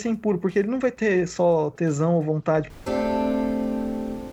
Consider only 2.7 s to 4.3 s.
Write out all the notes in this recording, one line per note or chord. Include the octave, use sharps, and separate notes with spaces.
A3 C4 D4 F4 G4 A4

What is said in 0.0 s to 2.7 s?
ser impuro, porque ele não vai ter só tesão ou vontade